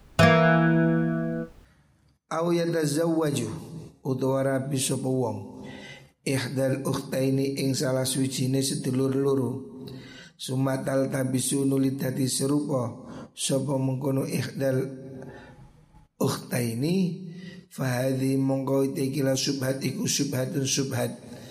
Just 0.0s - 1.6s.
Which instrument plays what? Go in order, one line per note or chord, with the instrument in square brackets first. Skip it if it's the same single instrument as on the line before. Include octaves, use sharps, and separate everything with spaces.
[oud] E3 A#3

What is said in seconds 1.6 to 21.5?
Aw yatazawwaju utawa rabi sapa wong. Ihdal ukhtaini ing salah sucijine sedulur loro sumatal tabisu nuli dadi serupa sapa mengkono ihdal ukhtaini fahadhi mongko tekila subhat iku subhatun subhat.